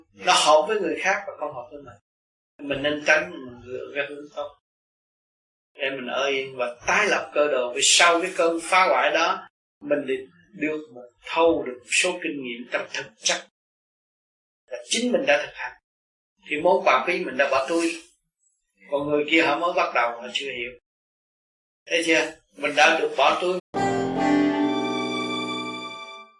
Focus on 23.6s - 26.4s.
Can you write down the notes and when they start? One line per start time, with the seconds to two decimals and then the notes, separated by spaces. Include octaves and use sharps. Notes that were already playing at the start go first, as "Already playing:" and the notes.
23.74 F1 A#2 G4
24.16 A3 D4 G4 G#4
24.60 B1 D6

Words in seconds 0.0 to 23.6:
Nó hợp với người khác và không hợp với mình. Mình nên tránh mình dựa cái hướng tốt. Để mình ở yên và tái lập cơ đồ. Vì sau cái cơn phá hoại đó, Mình được một thâu, được một số kinh nghiệm trong thực chất là chính mình đã thực hành. Thì món quà quý mình đã bỏ túi. Còn người kia họ mới bắt đầu họ chưa hiểu. Thấy chưa? Mình đã được bỏ túi